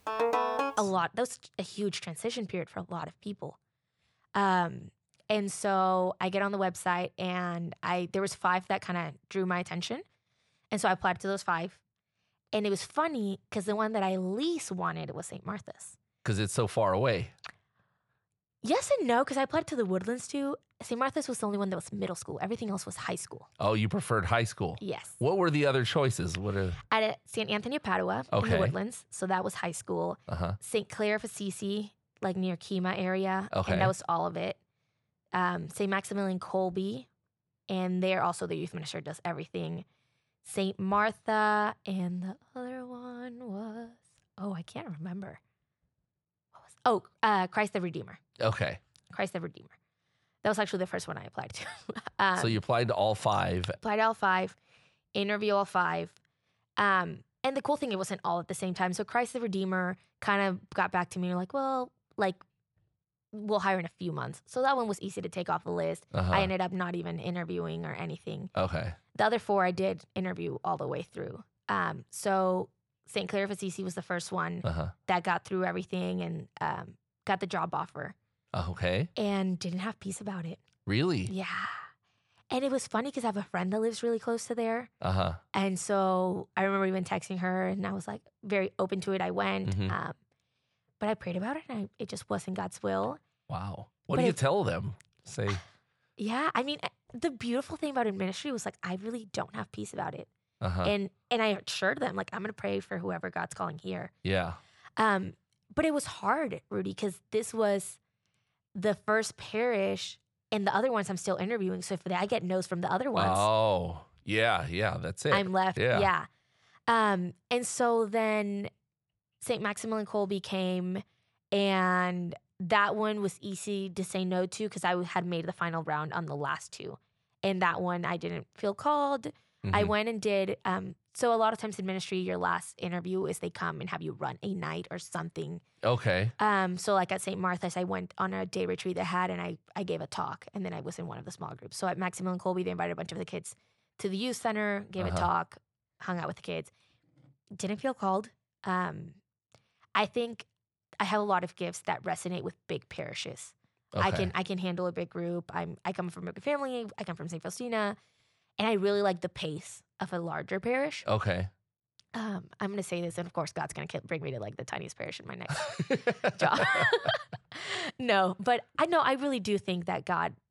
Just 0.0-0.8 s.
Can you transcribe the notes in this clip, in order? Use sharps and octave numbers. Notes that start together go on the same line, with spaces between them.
A3
A#3
A3 B3
C#4